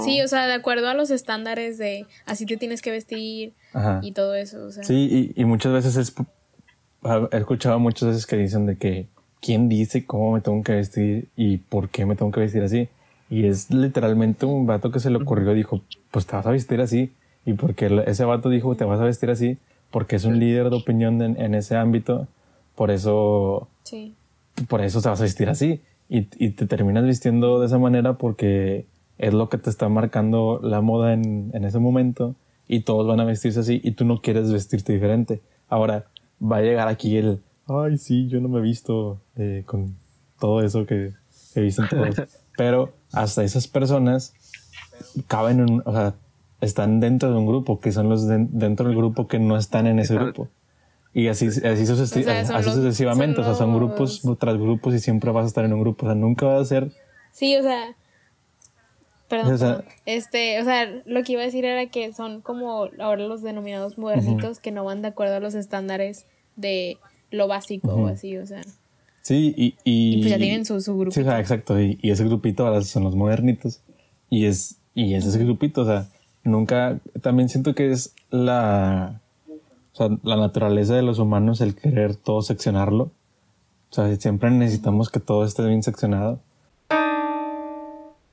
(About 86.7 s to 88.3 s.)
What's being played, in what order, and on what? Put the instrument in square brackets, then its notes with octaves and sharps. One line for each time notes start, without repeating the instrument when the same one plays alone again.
[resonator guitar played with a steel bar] D4 D#4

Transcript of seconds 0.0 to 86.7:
Sí, o sea, de acuerdo a los estándares de así te tienes que vestir Ajá. y todo eso. O sea, Sí, y, y muchas veces es, he escuchado muchas veces que dicen de que quién dice cómo me tengo que vestir y por qué me tengo que vestir así. Y es literalmente un vato que se le ocurrió, dijo, pues te vas a vestir así. Y porque ese vato dijo, te vas a vestir así, porque es un líder de opinión en, en ese ámbito, por eso, sí. por eso te vas a vestir así. Y, y te terminas vistiendo de esa manera porque es lo que te está marcando la moda en, en ese momento y todos van a vestirse así y tú no quieres vestirte diferente. Ahora va a llegar aquí el, ay, sí, yo no me he visto eh, con todo eso que, que visten todos. Pero hasta esas personas caben en, o sea, están dentro de un grupo, que son los de- dentro del grupo que no están en ese grupo. Y así, así, sucesi- O sea, así los- sucesivamente, o sea, son los- grupos tras grupos y siempre vas a estar en un grupo, o sea, nunca vas a ser, Sí, o sea. Perdón, O sea- perdón. Este, o sea, lo que iba a decir era que son como ahora los denominados modernitos que no van de acuerdo a los estándares de lo básico o así, o sea. sí, y... Y, Y pues ya tienen su, su grupo. Sí, o sea, exacto, y, y ese grupito ahora son los modernitos, y es, y es ese grupito, o sea, nunca, también siento que es la, o sea, la naturaleza de los humanos el querer todo seccionarlo, o sea, siempre necesitamos que todo esté bien seccionado,